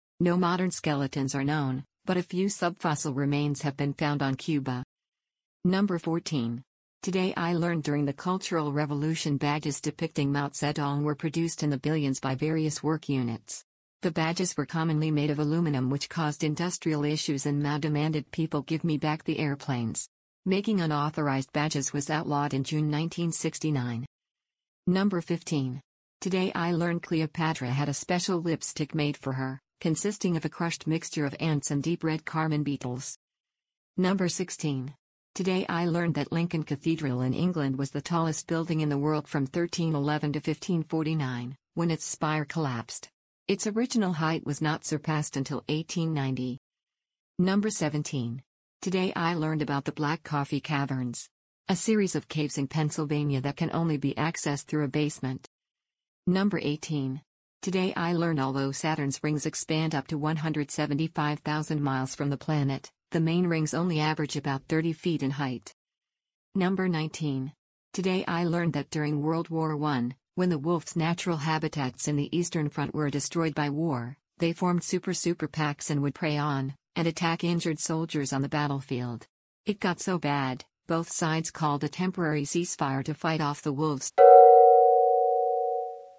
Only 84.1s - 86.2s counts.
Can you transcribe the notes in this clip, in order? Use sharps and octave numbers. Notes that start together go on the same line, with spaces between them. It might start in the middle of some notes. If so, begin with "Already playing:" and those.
A#4 B4 C#5 F#5